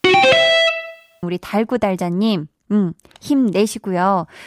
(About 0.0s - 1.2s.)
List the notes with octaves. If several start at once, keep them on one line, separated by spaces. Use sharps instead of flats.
F#4
G5
C5
E5